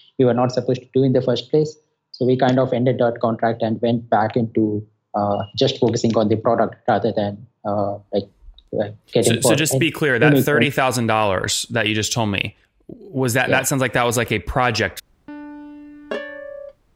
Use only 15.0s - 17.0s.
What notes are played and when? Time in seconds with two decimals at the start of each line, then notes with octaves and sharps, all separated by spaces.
15.28 D4
16.11 C#5 D5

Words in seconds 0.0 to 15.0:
we were not supposed to do in the first place. So we kind of ended that contract and went back into uh, just focusing on the product rather than uh, like uh, getting. So, so just be clear, that thirty thousand dollars that you just told me was that yeah. that sounds like that was like a project